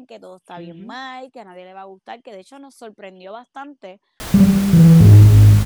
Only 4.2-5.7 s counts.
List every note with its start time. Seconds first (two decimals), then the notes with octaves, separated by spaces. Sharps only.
4.34 G3
4.73 E3
5.00 G#2
5.19 G#1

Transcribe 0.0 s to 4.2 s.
que todo está bien mal, que a nadie le va a gustar, que de hecho nos sorprendió bastante